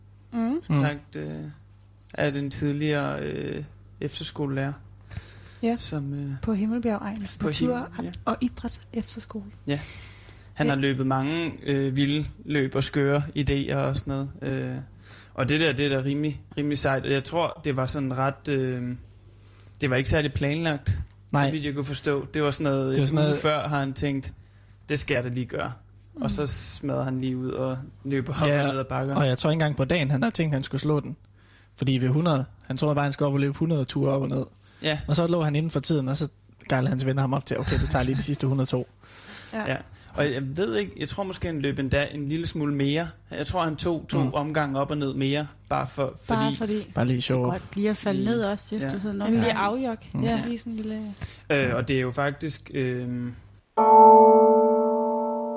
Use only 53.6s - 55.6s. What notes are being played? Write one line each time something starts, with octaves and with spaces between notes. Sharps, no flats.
A3 A#3 A4 D5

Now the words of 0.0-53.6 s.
Mm. Som Mm. sagt, øh, er den tidligere øh, efterskolelærer. Ja. Som, øh, På Himmelbjerg Egens På Natur Himmel- ja. og Idræt Efterskole. Han Ja. har løbet mange øh, vilde løb og skøre idéer og sådan noget. Øh, og det der, det er da rimelig, rimelig sejt. Og jeg tror, det var sådan ret... Øh, det var ikke særlig planlagt, Nej, så vidt jeg kunne forstå. Det var sådan noget, Det var sådan noget- før har han tænkt, det skal jeg da lige gøre. Mm. Og så smadrer han lige ud og løber op Ja, og ned ad bakker. og jeg tror ikke engang på dagen, han har tænkt, at han skulle slå den. Fordi ved 100, han tror bare, han skulle op og løbe 100 ture op og ned. Ja, Og så lå han inden for tiden, og så gejlede hans venner ham op til, okay, du tager lige de sidste 102. Ja. Og jeg ved ikke, jeg tror måske, han løb endda en lille smule mere. Jeg tror, han tog to Mm. mm. omgange op og ned mere, bare for, fordi... Bare fordi... Bare lige show. Godt lige at falde Lige- ned også efter Ja. sådan Ja. noget. Lige afjok. Mm. Ja. Lige sådan en lille... Øh, og det er jo faktisk... Øh,